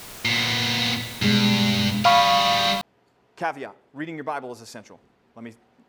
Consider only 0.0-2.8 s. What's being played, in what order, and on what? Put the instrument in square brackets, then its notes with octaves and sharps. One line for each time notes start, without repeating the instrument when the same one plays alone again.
[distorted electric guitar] A#2 B3
[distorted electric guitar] G2 [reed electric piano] B2 G#3
[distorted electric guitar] G3 G#4 [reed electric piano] F5 B5 C#6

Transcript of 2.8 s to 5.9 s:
Caveat reading your Bible is essential. Let me,